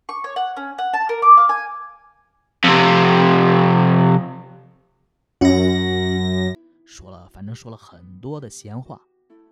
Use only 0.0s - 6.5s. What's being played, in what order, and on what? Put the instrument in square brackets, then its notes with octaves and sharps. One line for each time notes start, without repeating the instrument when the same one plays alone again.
[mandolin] C#6
C#5
F#5
C#4
F#5
A5
A#4
D6
F5
G#5
[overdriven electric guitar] F2 C3
[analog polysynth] F#2 A#6 [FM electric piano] C#4 F#4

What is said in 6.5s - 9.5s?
说了，反正说了很多的闲话。